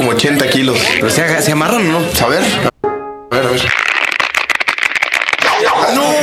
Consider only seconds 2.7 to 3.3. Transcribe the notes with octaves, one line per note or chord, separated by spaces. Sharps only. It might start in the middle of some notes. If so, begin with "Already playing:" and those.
G#4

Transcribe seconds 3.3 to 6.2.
ver, a ver.